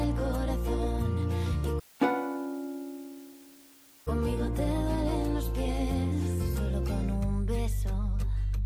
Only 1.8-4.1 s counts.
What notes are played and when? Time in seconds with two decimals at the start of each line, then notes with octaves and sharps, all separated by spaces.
2.01 C#4 D4 F4 B4 D5 F#5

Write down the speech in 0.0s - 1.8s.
el corazón y